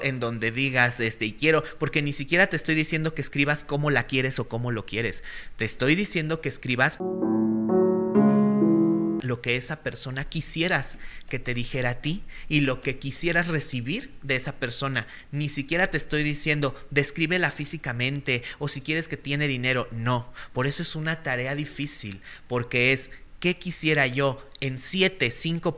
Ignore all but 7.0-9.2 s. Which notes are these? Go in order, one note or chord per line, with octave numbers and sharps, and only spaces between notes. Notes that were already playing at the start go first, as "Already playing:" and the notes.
Already playing: A2 F#3
A2
F#3
C#3 G#3
E3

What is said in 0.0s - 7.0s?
en donde digas, este, y quiero, porque ni siquiera te estoy diciendo que escribas cómo la quieres o cómo lo quieres. Te estoy diciendo que escribas